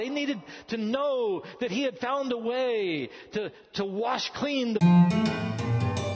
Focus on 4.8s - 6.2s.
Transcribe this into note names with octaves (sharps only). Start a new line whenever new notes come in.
F3
A3
A2
A#2
G2
D5